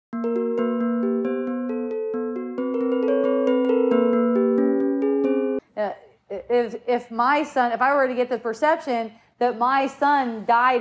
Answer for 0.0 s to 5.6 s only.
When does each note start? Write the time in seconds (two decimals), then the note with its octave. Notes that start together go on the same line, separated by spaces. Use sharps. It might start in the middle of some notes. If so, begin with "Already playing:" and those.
0.13 A#3
0.24 A#4
0.36 F#4
0.58 A#3 B4
0.81 A#3
1.03 G4
1.25 B3 C5
1.47 B3
1.69 A4
1.91 A4
2.14 B3
2.36 F#4
2.58 C4 B4
2.74 A#4
2.81 C4
2.92 B4
3.03 A4
3.08 C#5
3.24 C4 B4
3.47 C4 B4
3.65 B4
3.69 A4 A#4
3.91 A#3 B4
4.13 A#3
4.36 G4
4.58 C#4
4.80 C#4
5.02 G#4
5.24 C4 C5